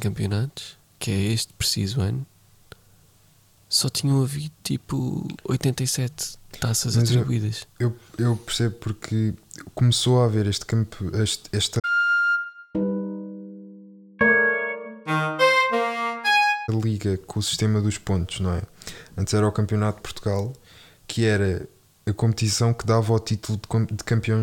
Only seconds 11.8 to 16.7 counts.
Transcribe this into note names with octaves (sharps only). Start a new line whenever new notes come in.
F6
G3 D#4 B4
A3 A#4 C#5 D5
D#3
C5
A#3
G#5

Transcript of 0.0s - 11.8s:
campeonatos, que é este preciso ano, só tinham havido tipo 87 taças Mas eu- atribuídas. Eu, eu percebo porque começou a haver este campo, este- esta